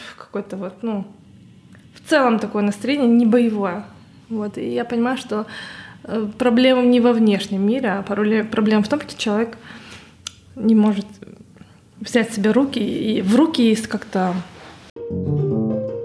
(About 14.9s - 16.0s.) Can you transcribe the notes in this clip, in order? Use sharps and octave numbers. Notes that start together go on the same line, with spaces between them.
A#4
F#1
D3
G4
A2
C5
A#4